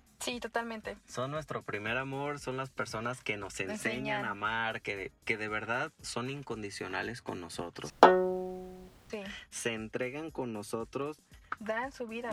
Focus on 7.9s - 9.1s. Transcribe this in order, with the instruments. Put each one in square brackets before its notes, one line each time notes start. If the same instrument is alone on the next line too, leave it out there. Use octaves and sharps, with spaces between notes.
[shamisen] F#3